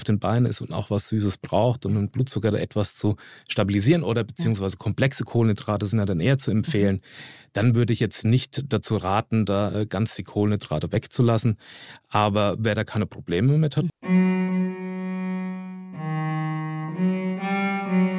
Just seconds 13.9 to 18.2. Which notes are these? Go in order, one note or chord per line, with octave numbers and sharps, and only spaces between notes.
F#3
F#3
D#3
F#3
G3
F#3